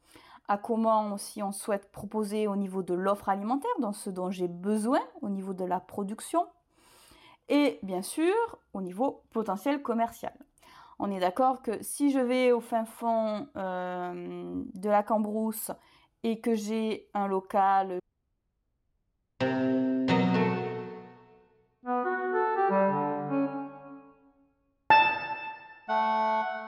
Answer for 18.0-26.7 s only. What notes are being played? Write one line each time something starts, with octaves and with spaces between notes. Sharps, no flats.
C3
B2 F#3 D#5
A3 F#4
B3
F#4
A4
G4
G3
D3
C#4
A5
A3 F#5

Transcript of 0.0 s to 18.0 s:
à comment aussi on souhaite proposer au niveau de l'offre alimentaire, dans ce dont j'ai besoin au niveau de la production, et bien sûr au niveau potentiel commercial. On est d'accord que si je vais au fin fond euh, de la Cambrousse et que j'ai un local,